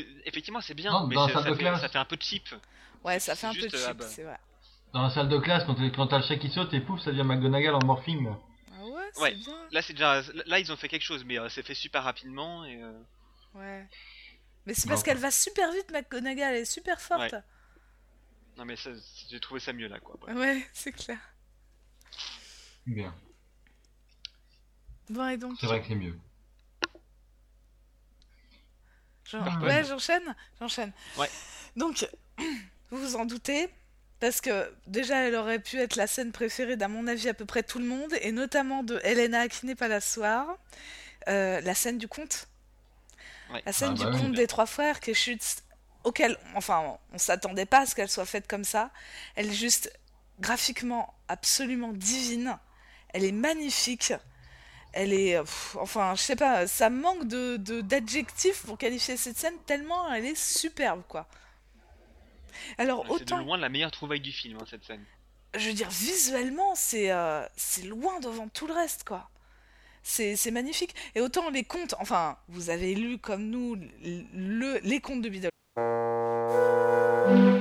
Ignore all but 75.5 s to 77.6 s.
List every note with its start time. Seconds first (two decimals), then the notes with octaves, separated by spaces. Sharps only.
75.77 A#2
76.49 B4
77.23 G3 B3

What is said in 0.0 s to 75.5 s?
effectivement c'est bien, Non, mais dans la c'est- salle ça, de fait, classe. ça fait un peu cheap. Ouais, ça fait un peu juste, cheap, ah bah. c'est vrai. Dans la salle de classe, quand, quand t'as le chat qui saute et pouf, ça devient McGonagall en morphine. Ah ouais, c'est Ouais. bien. Là, c'est déjà là ils ont fait quelque chose, mais euh, c'est fait super rapidement et euh, Ouais. Mais c'est parce qu'elle va super vite, McGonagall, elle est super forte. non mais ça, j'ai trouvé ça mieux là quoi. Bref. Ouais, c'est clair. Bien. Bon, et donc C'est vrai que c'est mieux. Ouais, j'enchaîne J'enchaîne. Ouais. Donc, vous vous en doutez, parce que déjà, elle aurait pu être la scène préférée d'à mon avis à peu près tout le monde, et notamment de Helena qui n'est pas là ce soir, euh, la scène du conte. Ouais. La scène Ah, du bah oui. conte des trois frères qui chute, auquel, enfin, on s'attendait pas à ce qu'elle soit faite comme ça. Elle est juste graphiquement absolument divine. Elle est magnifique. Elle est, pff, enfin, je sais pas, ça manque de de- d'adjectifs pour qualifier cette scène tellement elle est superbe, quoi. Alors C'est de autant, loin la meilleure trouvaille du film hein, cette scène. je veux dire, visuellement, c'est euh, c'est loin devant tout le reste, quoi. C'est c'est magnifique. Et autant les contes, enfin, vous avez lu comme nous le, les contes de Biddle